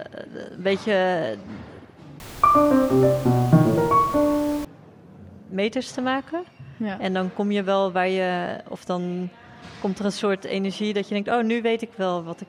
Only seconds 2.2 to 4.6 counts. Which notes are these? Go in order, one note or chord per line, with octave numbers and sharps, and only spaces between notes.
D6
D4
C4
C3
D5
B2
D#3
A2
A#4
C#6
D4